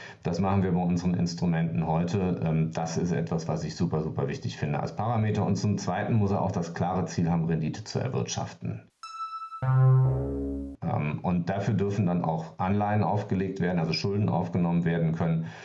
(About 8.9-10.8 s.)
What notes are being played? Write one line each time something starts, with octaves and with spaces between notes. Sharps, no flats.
E6
C3
C#2